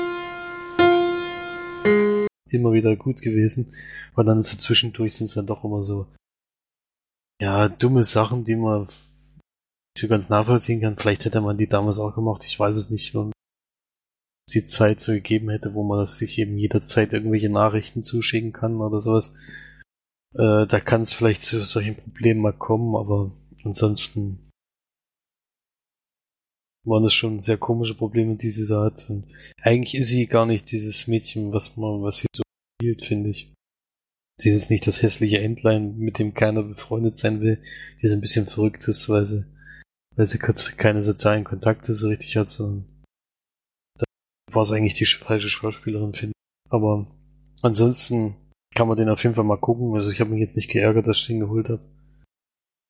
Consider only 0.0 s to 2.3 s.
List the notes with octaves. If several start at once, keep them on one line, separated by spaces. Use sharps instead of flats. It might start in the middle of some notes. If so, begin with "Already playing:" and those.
Already playing: F4
F4
G#3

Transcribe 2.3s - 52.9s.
immer wieder gut gewesen. Und dann so zwischendurch sind es dann doch immer so, ja, dumme Sachen, die man nicht so ganz nachvollziehen kann. Vielleicht hätte man die damals auch gemacht. Ich weiß es nicht, wenn es die Zeit so gegeben hätte, wo man sich eben jederzeit irgendwelche Nachrichten zuschicken kann oder sowas. Äh, da kann es vielleicht zu solchen Problemen mal kommen, aber ansonsten waren das schon sehr komische Probleme, die sie da hat. Und eigentlich ist sie gar nicht dieses Mädchen, was man, was sie so spielt, finde ich. Sie ist nicht das hässliche Entlein, mit dem keiner befreundet sein will, die ein bisschen verrückt ist, weil sie, weil sie keine sozialen Kontakte so richtig hat, sondern da war es eigentlich die falsche Schauspielerin, finde ich. Aber ansonsten kann man den auf jeden Fall mal gucken. Also ich habe mich jetzt nicht geärgert, dass ich den geholt habe.